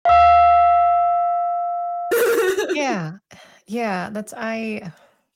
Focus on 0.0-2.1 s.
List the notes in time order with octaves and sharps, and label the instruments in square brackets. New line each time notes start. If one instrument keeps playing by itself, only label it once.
[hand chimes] F5 E6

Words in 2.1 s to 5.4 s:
yeah. Yeah that's i